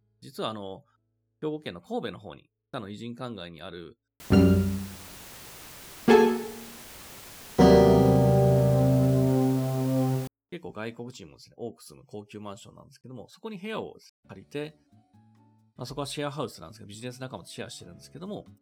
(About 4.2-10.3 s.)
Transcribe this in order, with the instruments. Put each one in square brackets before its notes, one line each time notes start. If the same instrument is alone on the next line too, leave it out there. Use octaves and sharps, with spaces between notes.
[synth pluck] B1 F#2 G3 F6
A#3 F#4 G#4 A4 G#5 A5
[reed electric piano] D#2 F#3 A#4 [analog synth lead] C3 [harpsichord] G3 A#3 B3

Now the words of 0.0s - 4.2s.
実はあの、兵庫県の神戸の方に、他の偉人館街にある、